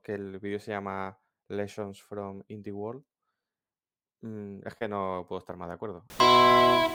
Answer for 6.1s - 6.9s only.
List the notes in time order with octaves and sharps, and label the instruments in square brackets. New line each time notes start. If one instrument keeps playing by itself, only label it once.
[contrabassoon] B2 [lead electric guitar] E4 [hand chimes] C6